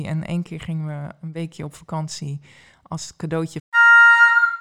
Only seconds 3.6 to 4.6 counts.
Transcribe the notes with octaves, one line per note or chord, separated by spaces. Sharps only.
A#5 F6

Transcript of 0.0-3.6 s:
En één keer gingen we een weekje op vakantie als cadeautje